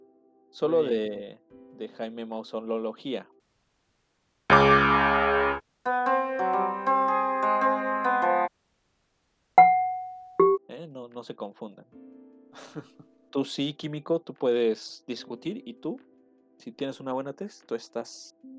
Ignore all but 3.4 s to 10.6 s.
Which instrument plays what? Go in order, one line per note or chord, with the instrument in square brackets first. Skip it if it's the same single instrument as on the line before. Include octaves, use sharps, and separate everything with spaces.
[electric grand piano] C#2 C#3 D6
[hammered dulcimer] B3
C4
F#3
G3
C4
G#4
G#3
C4
B3
F3
[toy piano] F#5
G4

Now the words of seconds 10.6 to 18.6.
¿eh? No, no se confundan. tú sí, químico, tú puedes discutir y tú, si tienes una buena tesis, tú estás,